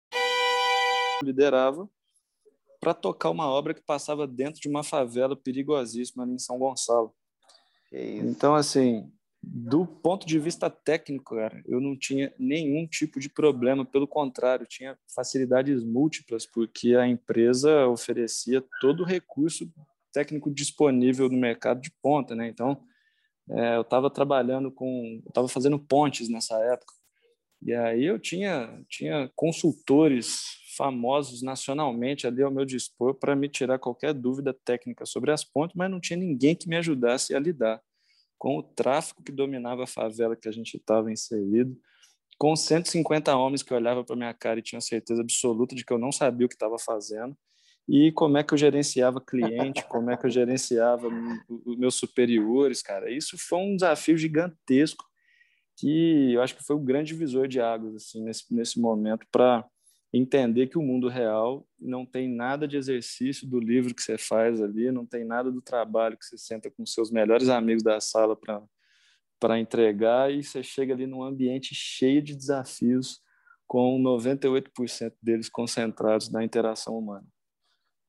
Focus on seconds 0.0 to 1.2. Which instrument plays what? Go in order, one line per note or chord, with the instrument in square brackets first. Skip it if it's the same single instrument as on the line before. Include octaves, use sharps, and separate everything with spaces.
[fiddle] B4 G5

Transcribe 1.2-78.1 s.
liderava para tocar uma obra que passava dentro de uma favela perigosíssima ali em São Gonçalo. Então, assim, do ponto de vista técnico, cara, eu não tinha nenhum tipo de problema, pelo contrário, tinha facilidades múltiplas, porque a empresa oferecia todo o recurso técnico disponível no mercado de ponta, né? Então, é, eu estava trabalhando com, estava fazendo pontes nessa época, e aí eu tinha, tinha consultores famosos nacionalmente ali ao meu dispor para me tirar qualquer dúvida técnica sobre as pontes, mas não tinha ninguém que me ajudasse a lidar com o tráfico que dominava a favela que a gente estava inserido, com 150 homens que olhavam para minha cara e tinham certeza absoluta de que eu não sabia o que estava fazendo, e como é que eu gerenciava cliente, como é que eu gerenciava meus superiores, cara. Isso foi um desafio gigantesco que eu acho que foi o grande divisor de águas assim nesse, nesse momento para entender que o mundo real não tem nada de exercício do livro que você faz ali, não tem nada do trabalho que você senta com seus melhores amigos da sala para para entregar e você chega ali num ambiente cheio de desafios com 98% deles concentrados na interação humana.